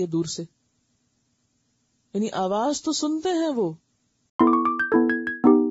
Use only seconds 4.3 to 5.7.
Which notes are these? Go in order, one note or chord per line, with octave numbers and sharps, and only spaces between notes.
B3 E4 A4 C6
D6
C#6
D6
G6
B3 E4 A4 G#6
G#6
G#6
B3 D#4 G4